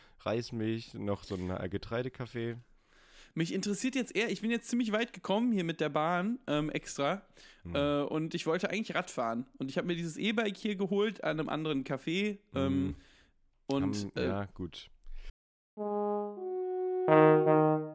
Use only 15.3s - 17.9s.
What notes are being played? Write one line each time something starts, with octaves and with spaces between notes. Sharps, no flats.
G#3
F#4
D#3
D#3